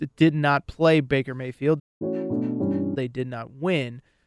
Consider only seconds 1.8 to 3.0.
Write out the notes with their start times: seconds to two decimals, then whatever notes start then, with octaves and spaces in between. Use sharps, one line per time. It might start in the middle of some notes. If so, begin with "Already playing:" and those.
2.01 E3 A3 C#4 F#4 C#5
2.30 B2 A3 D4
2.59 G2 E3 G3 C#4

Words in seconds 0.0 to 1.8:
did not play Baker Mayfield.